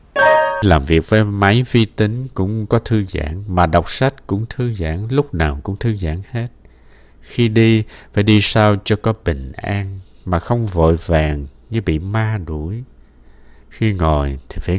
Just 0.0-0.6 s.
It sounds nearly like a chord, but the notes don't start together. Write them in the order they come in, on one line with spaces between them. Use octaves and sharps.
C#5 G6 A#5 D#5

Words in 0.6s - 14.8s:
làm việc với máy vi tính cũng có thư giãn, mà đọc sách cũng thư giãn, lúc nào cũng thư giãn hết. Khi đi, phải đi sao cho có bình an, mà không vội vàng như bị ma đuổi. Khi ngồi thì phải